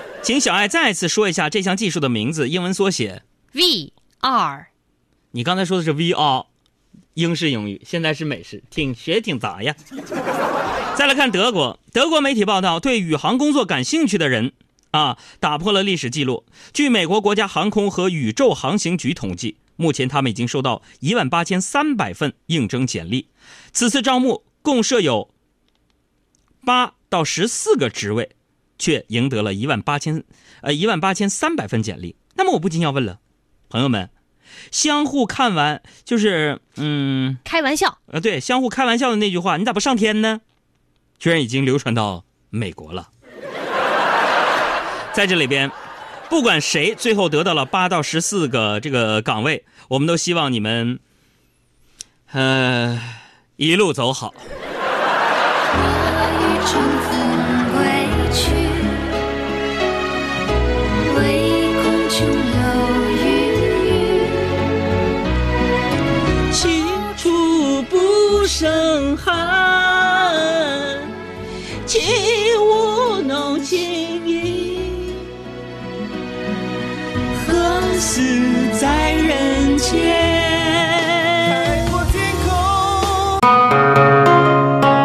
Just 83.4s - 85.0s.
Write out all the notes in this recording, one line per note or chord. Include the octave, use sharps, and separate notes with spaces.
B3
C#3
C#3
F4
D#5
C#4